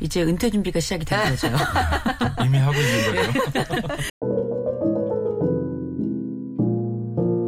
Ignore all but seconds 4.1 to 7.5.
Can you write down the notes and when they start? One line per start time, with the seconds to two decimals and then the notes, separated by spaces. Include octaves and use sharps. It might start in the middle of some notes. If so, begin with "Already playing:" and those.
4.22 B2 G3 A#3 A4 B4
4.31 C#5
4.36 A#4 C5
4.51 B4 C#5
4.66 C5 D5
4.81 A2 E3 G#3 C#5 D#5
4.95 B4 C#5
5.10 A4 B4
5.25 G#4 A#4
5.40 F2 C3 D#3 F#3 A4 B4
5.99 C3 E3 G#3
6.59 A#2 F3 G#3
7.17 A#2 F3 A#3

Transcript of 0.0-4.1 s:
이제 은퇴 준비가 시작이 된 거죠. 이미 하고 있는 거죠.